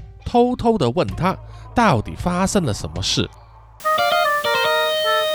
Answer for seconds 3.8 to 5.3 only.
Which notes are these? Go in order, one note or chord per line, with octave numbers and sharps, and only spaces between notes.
D#5
D5 F5
D#5 F5
D5
A#4 D5
C5
D#5
A4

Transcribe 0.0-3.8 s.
偷偷地问他到底发生了什么事。